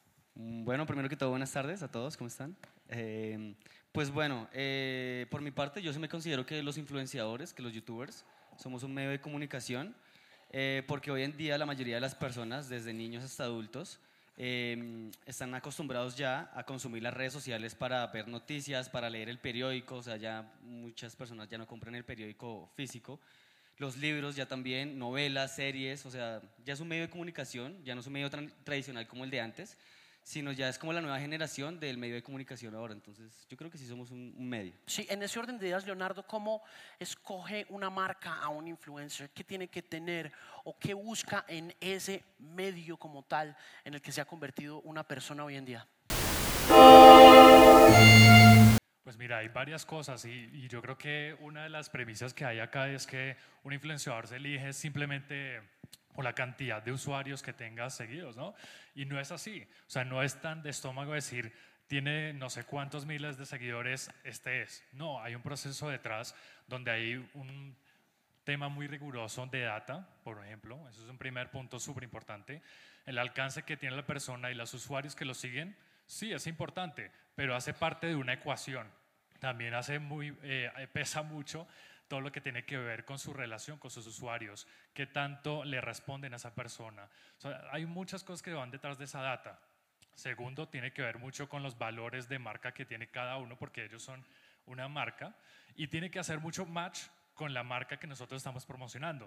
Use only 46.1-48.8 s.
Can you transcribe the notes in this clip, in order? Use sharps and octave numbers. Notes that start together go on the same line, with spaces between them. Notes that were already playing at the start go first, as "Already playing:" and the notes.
C4 E4 A4 D#5
A2 F5 C#7